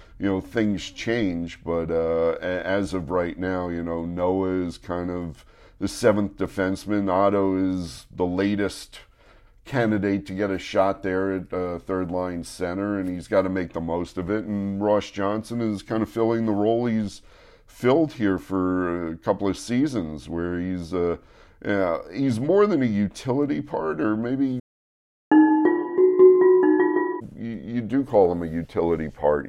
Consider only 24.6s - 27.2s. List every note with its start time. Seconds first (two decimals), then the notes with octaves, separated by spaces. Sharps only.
25.31 D#4
25.65 F4
25.98 F#4
26.19 F#4
26.41 F4
26.63 D#4
26.80 F4
26.96 F4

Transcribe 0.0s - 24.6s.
you know, things change, but uh, as of right now, you know, Noah is kind of the seventh defenseman. Otto is the latest candidate to get a shot there at uh, third line center, and he's got to make the most of it. And Ross Johnston is kind of filling the role he's filled here for a couple of seasons, where he's uh, he's more than a utility part, or maybe